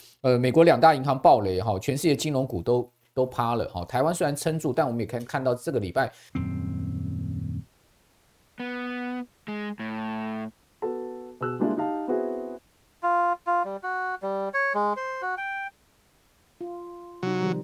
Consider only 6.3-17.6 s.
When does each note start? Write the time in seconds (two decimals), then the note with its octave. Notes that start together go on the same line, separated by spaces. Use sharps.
6.35 D#1 F#2 C4
8.60 B3
9.48 G#3
9.79 A2
10.82 B3 F#4 A4 A5
11.41 B2 G#4 E6 F#6
11.59 G3 G#3 A#3 D4 E4 F4
11.77 D#4 G4 F5 A5
12.07 B3 C4 E4 F#4 G#4
13.03 F4
13.47 F4
13.64 G3
13.83 F#4
14.23 G3
14.54 C#5
14.74 G#3
14.97 C5
15.22 F#4
15.38 G5
16.61 F4
17.23 C3 F#3 D#4
17.41 D#3 F3 G3